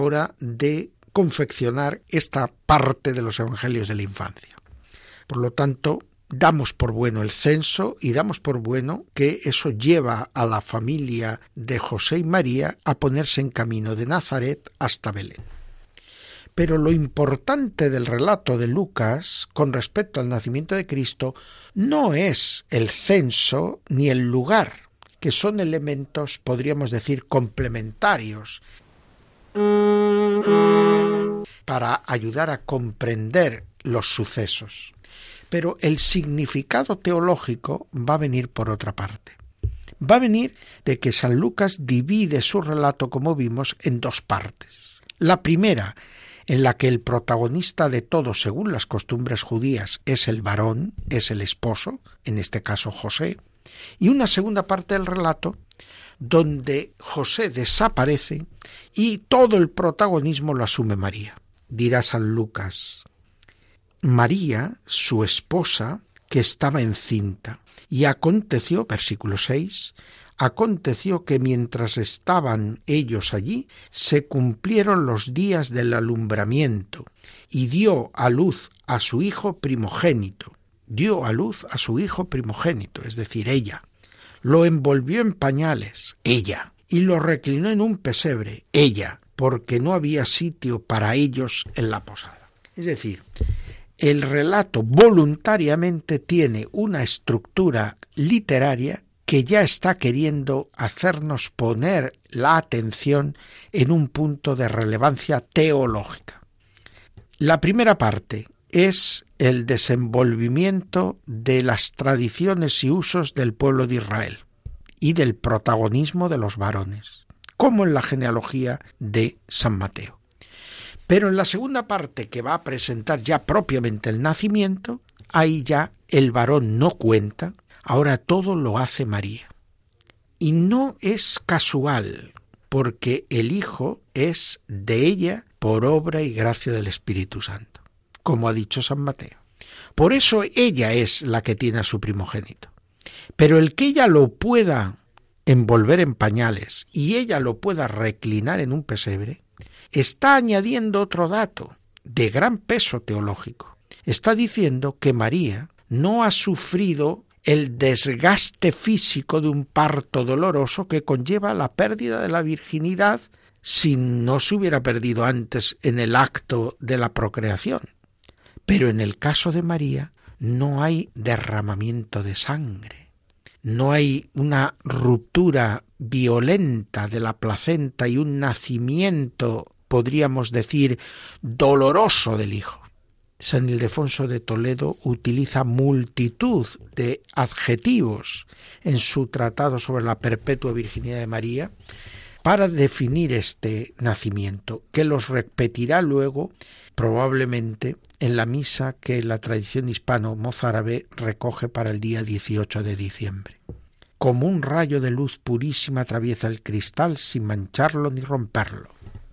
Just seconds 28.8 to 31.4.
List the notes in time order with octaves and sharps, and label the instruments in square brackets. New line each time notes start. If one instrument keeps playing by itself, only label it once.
[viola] G#3
E3 G#3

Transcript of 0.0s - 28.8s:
hora de confeccionar esta parte de los evangelios de la infancia. Por lo tanto, damos por bueno el censo y damos por bueno que eso lleva a la familia de José y María a ponerse en camino de Nazaret hasta Belén. Pero lo importante del relato de Lucas con respecto al nacimiento de Cristo no es el censo ni el lugar, que son elementos, podríamos decir, complementarios